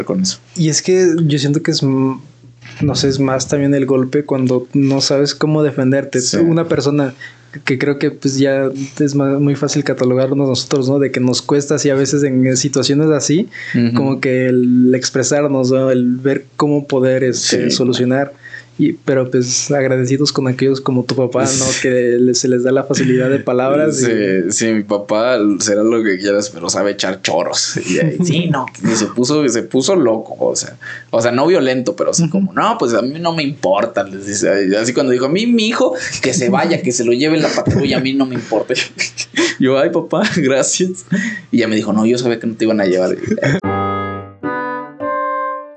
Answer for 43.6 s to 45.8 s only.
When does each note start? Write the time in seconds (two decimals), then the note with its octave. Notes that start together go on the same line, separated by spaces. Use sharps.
43.64 G2 A#3 G4 G#4
44.43 D3 B3
45.00 D4 C5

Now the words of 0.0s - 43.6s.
con eso. Y es que yo siento que es no sé, es más también el golpe cuando no sabes cómo defenderte. Una persona que creo que pues ya es muy fácil catalogarnos nosotros, ¿no? De que nos cuesta así a veces en situaciones así, como que el expresarnos, el ver cómo poder este, solucionar. Y, pero pues agradecidos con aquellos como tu papá, ¿no? Que se les da la facilidad de palabras. Sí, sí, mi papá será lo que quieras, pero sabe echar choros. Y, sí, no, y se puso, se puso loco, o sea, o sea, no violento, pero así como, no, pues a mí no me importa. Les dice, así cuando dijo, a mí mi hijo, que se vaya, que se lo lleve en la patrulla, a mí no me importa. Yo, ay, papá, gracias. Y ya me dijo, no, yo sabía que no te iban a llevar.